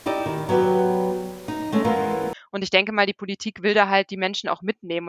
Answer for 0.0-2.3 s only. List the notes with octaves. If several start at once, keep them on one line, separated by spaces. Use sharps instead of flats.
D#4 E4 G4 D5 D#5
D#3
F#3 B3 G4 B4 D5
D#4
G#3 A3 C#4
E3 G#3 B3 E4 F4 A#4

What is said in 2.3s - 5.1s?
Und ich denke mal, die Politik will da halt die Menschen auch mitnehmen.